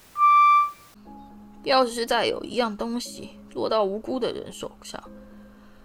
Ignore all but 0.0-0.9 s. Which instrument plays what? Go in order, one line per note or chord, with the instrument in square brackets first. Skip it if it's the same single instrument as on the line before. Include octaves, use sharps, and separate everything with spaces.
[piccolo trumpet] D6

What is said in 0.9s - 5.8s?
要是再有一样东西落到无辜的人手上，